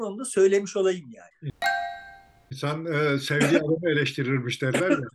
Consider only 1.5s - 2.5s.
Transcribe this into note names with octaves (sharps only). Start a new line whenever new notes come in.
F5 G5 G6